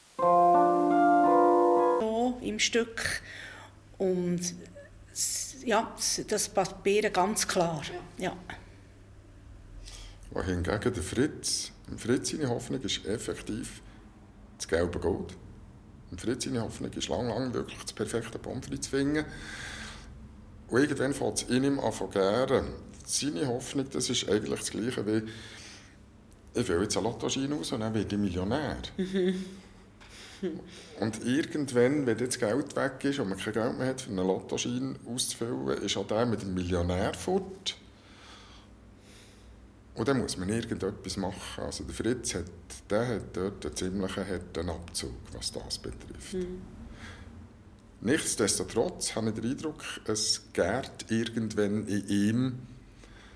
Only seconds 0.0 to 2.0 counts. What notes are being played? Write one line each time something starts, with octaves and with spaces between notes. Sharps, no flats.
F3 C5
D4
F5
F4 A#4 B4
B4 G#5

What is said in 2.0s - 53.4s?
auch im Stück. Und ja, das passiert ganz klar. Ja. Wohingegen der Fritz, Fritz seine Hoffnung ist effektiv das gelbe Gold. Und Fritz seine Hoffnung ist lang, lang wirklich das perfekte Pommes zu finden. Und irgendwann fängt es in ihm an zu gären. Seine Hoffnung, das ist eigentlich das Gleiche wie ich will jetzt einen Lottoschein aus und dann werde ich Millionär. und irgendwann, wenn das Geld weg ist und man kein Geld mehr hat, für einen Lottoschein auszufüllen, ist auch der mit dem Millionär fort. Und dann muss man irgendetwas machen. Also der Fritz hat, der hat dort einen ziemlich harten Abzug, was das betrifft. Mhm. Nichtsdestotrotz habe ich den Eindruck, es gärt irgendwann in ihm